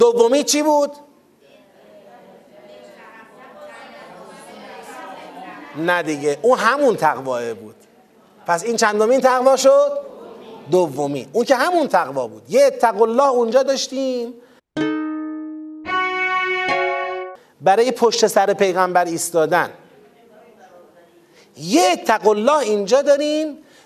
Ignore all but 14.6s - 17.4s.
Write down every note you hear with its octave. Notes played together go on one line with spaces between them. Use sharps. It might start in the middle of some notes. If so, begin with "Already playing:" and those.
D#4 A4
F#4
C#5 F5 G#5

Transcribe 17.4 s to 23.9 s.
برای پشت سر پیغمبر ایستادن. یه اتق الله اینجا داریم